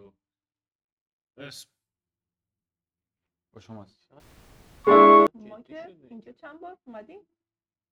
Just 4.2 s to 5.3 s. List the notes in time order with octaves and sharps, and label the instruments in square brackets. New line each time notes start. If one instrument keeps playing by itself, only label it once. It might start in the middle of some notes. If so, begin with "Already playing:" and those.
[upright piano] G#3 D4 E4 [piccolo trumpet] C#6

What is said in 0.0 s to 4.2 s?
و اسم با شماست.